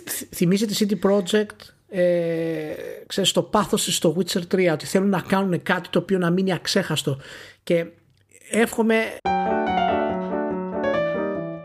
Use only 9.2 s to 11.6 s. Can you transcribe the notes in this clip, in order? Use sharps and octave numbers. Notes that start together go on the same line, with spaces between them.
F#3 G5
A3 D4 F#4
F#3 F#5
F5
A3 D4 F#4 E5
E5
F#3
A3 D4 F#4
F#3
A3 D4 F#4
C#5
E3 D5
G3 A#3 D#4
E3